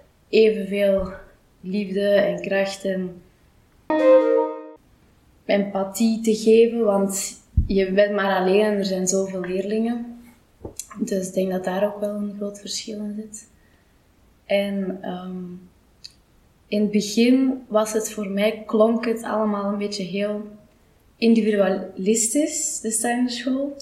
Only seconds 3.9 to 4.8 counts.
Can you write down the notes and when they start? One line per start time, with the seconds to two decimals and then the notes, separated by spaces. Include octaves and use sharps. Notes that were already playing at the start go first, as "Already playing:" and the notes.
Already playing: D#4
3.99 C5
4.20 A#4